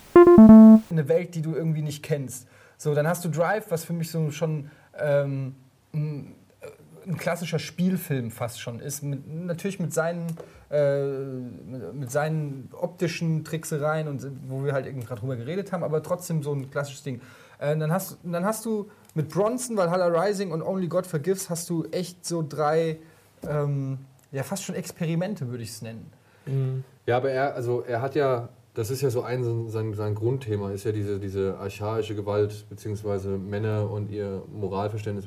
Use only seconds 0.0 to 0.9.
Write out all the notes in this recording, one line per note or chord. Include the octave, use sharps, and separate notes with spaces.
F4
F4
A3
A3